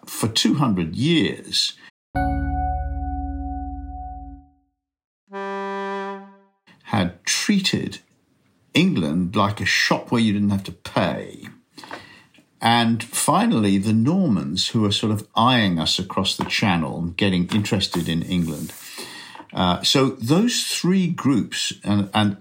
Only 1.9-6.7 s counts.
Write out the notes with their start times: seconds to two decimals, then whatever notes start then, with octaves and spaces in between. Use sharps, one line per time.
2.15 A1 D2 C#4 F#5
5.30 G3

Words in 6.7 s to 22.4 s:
had treated England like a shop where you didn't have to pay. And finally, the Normans, who are sort of eyeing us across the channel and getting interested in England. Uh, so those three groups, and, and